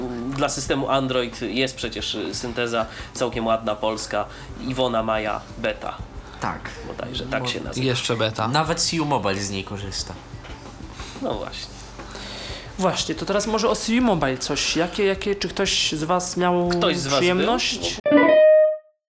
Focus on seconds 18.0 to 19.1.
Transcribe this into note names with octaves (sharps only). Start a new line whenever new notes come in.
D5
D4
B4
E4
D#5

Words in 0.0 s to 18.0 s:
dla systemu Android jest przecież synteza całkiem ładna polska Iwona Maja Beta Tak. bodajże, tak się I nazywa. jeszcze beta. Nawet CU Mobile z niej korzysta. No właśnie. Właśnie, to teraz może o CU Mobile coś. Jakie, jakie, czy ktoś z Was miał Ktoś z was przyjemność?